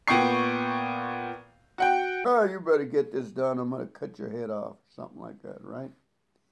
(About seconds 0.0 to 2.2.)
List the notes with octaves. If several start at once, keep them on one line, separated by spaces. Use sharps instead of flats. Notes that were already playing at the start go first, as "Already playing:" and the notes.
A#2 B3 G5 C#6 C7
F#4 F#5 G5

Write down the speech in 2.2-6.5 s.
Oh, you better get this done. I'm going to cut your head off. Something like that, right?